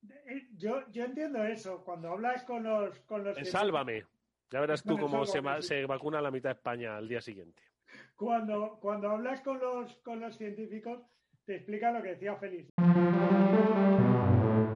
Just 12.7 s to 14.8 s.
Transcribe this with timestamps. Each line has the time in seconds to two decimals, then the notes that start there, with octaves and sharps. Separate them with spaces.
12.78 F3
12.95 F3
13.13 G3
13.24 F3
13.30 G3
13.53 A3
13.76 G3
13.98 B2
14.22 G2
14.33 A2